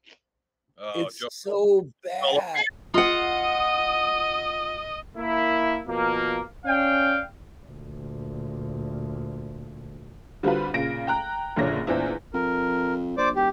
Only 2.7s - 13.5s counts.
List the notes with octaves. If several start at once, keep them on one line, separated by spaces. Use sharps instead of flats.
F4 D#5 F#5 D#6
A#3 E4
B2 F3 A#3
C#4 D5 F5 G5
D2 A#2
D3 G3 C4 F4 F#4 B4
A#2 C#3 A#6 D7
G5 A#5 F#6
F#1 A#2 D3 D4 C#5 A#6
E2 A#2 E3 C4 D4 E4
F2 A#4
A#1 C5 D5 D6
E1 G4